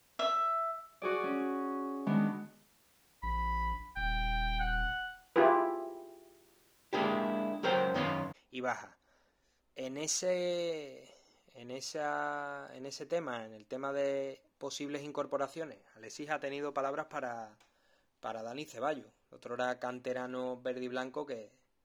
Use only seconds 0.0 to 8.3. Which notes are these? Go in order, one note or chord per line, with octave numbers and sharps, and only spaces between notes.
E5
F#4 G#4 D5
C#4
D#3 G#3 B3 D4
A#1 B5
D#1 G5
F#5
E4 F4 G4 G#4 B4
G#3 A#3 D4 E4 G4
C#2 F#3 A#4 C5 G5
F#2 D#3 B3 C#5 F5 C6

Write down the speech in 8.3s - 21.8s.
y baja. En ese, en, esa, en ese tema, en el tema de posibles incorporaciones, Alexis ha tenido palabras para, para Dani Ceballos, otro era canterano verde y blanco que,